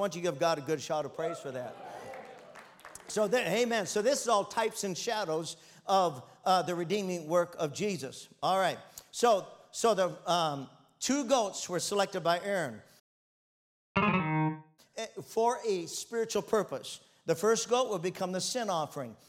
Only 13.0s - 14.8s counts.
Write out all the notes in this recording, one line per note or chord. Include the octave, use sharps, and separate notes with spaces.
G3
G#3
F3
F#3
D#3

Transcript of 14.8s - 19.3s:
eh, for a spiritual purpose. The first goat will become the sin offering.